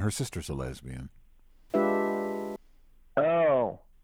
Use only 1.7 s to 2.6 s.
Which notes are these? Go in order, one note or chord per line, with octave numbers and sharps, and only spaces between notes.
G#3 D4 F4 G4 B4 E5